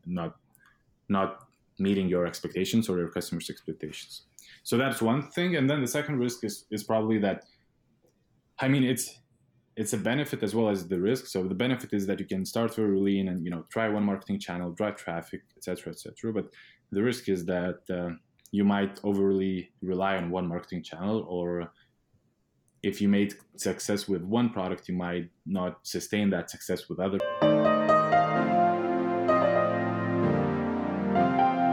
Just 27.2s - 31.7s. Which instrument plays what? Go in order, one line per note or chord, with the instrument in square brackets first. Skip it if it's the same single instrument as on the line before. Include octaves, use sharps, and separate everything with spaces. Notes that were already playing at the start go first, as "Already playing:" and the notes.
Already playing: [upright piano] C5 D5
[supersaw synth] D#3 A3 D#4 [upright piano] D5
[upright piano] D#5
D#5
F5
[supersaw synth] A2 F3 C4 F4
[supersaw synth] A2 F3 C4 F4 [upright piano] D#5
[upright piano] D5
D#5
[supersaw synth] F2 D3 G3 A#3
[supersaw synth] C3 F3 C4 F4 [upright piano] F5
[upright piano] G5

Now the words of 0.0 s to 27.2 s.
not not meeting your expectations or your customers' expectations. So that's one thing, and then the second risk is is probably that. I mean, it's it's a benefit as well as the risk. So the benefit is that you can start very lean and you know try one marketing channel, drive traffic, etc., etc. But the risk is that uh, you might overly rely on one marketing channel, or if you made success with one product, you might not sustain that success with other